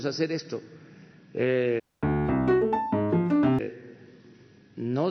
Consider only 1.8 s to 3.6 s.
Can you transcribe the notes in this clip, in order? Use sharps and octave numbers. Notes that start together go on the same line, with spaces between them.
D2
C2
F#4
A3
A5
G#2
F3
D4
C3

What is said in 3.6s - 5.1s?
no